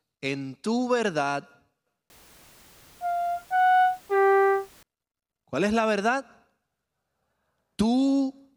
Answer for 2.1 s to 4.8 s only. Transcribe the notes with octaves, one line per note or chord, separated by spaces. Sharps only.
F5
F#5
G4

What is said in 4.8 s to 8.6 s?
¿Cuál es la verdad? Tu